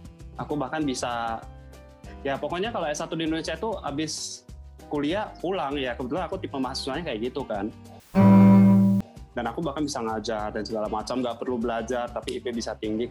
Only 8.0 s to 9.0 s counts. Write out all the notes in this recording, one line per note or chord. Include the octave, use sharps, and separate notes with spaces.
A2 G3